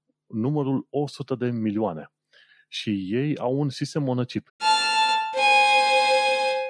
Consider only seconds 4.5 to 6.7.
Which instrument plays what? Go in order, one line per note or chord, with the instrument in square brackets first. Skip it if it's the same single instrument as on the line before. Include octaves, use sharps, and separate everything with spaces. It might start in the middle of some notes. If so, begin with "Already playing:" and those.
[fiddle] A5 F6
C5 G#5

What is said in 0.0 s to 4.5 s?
numărul 100 de milioane. Și ei au un sistem monocip.